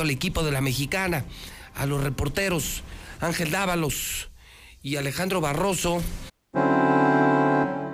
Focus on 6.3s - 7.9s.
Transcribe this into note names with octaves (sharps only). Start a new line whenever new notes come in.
D3 F#3 C4 C#4 E4 C5